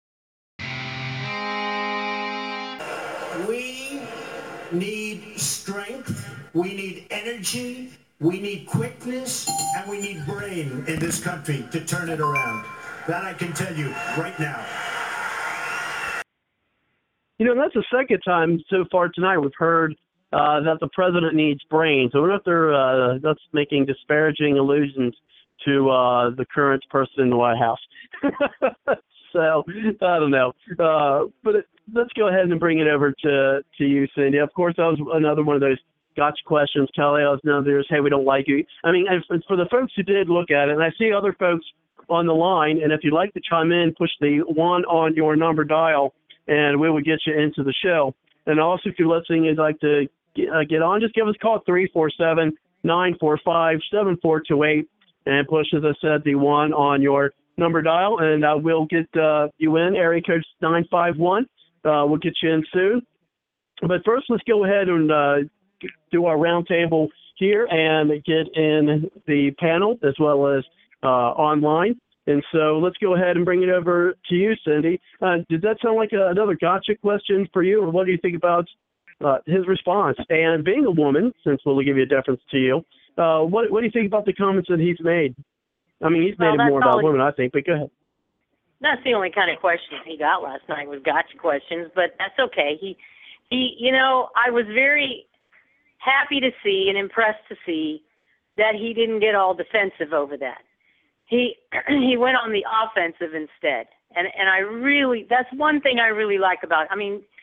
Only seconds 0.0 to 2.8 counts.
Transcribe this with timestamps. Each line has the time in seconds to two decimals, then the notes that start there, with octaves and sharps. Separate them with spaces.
0.60 A2 C3
1.24 G#3 C4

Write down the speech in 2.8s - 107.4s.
we need strength, we need energy, we need quickness, and we need brain in this country to turn it around. That I can tell you right now. You know, that's the second time so far tonight we've heard uh, that the president needs brains. I wonder if they're uh, that's making disparaging allusions to uh, the current person in the White House. so I don't know, uh, but it, let's go ahead and bring it over to to you, Cindy. Of course, that was another one of those gotcha questions. Kelly, I was another. Hey, we don't like you. I mean, and for the folks who did look at it, and I see other folks on the line, and if you'd like to chime in, push the one on your number dial, and we will get you into the show. And also, if you're listening, you'd like to get, uh, get on, just give us a call, 347 945 7428, and push, as I said, the one on your number dial, and uh, we'll get uh, you in. Area code 951. Uh, we'll get you in soon. But first, let's go ahead and uh, do our roundtable here and get in the panel as well as uh, online. And so let's go ahead and bring it over to you, Cindy. Uh, did that sound like a, another gotcha question for you, or what do you think about his response? And being a woman, since we'll give you a deference to you, what what do you think about the comments that he's made? I mean, he's Well, made it more about women, I think. But go ahead. That's the only kind of questions he got last night was gotcha questions, but that's okay. He he you know, I was very happy to see and impressed to see that he didn't get all defensive over that. He he went on the offensive instead. And and I really that's one thing I really like about I mean,